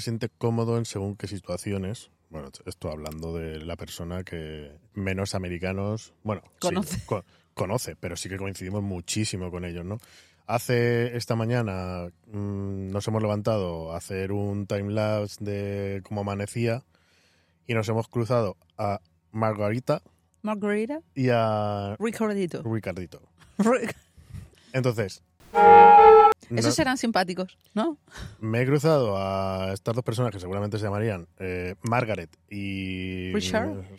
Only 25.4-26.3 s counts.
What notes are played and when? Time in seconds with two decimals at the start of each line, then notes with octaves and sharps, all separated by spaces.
25.55 F#3 G#3 A#4 G#5
25.97 A4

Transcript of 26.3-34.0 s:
Esos no- serán simpáticos, ¿no? me he cruzado a estas dos personas que seguramente se llamarían eh, Margaret y Richard.